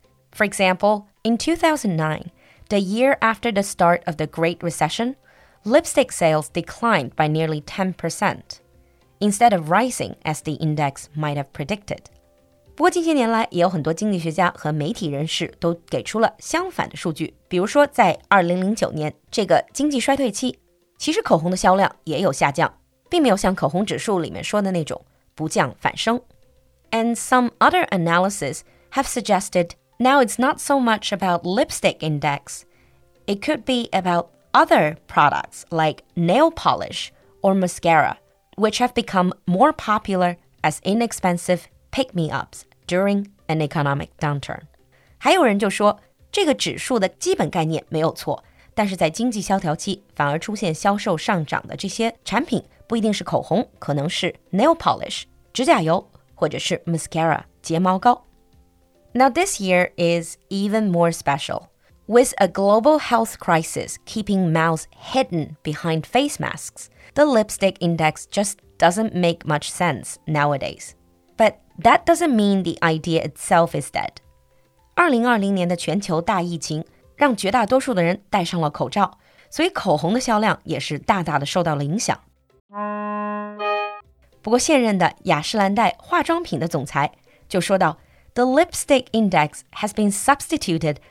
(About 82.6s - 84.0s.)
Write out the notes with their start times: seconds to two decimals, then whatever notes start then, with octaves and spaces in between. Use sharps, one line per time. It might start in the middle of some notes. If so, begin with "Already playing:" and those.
82.72 G#3
83.60 G#4 D#5